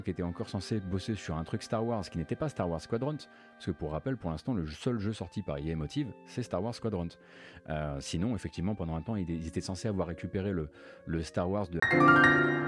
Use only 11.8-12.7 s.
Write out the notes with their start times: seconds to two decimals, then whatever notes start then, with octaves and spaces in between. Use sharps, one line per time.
11.82 A#6
11.91 D3 F3 C4 F4 C7
12.00 D6
12.08 F6
12.16 G6
12.24 A#6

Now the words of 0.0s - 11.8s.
qui étaient encore censés bosser sur un truc Star Wars qui n'était pas Star Wars Squadrons, parce que pour rappel, pour l'instant, le seul jeu sorti par EA c'est Star Wars Squadrons. Euh, sinon, effectivement, pendant un temps, ils étaient censés avoir récupéré le, Star Wars de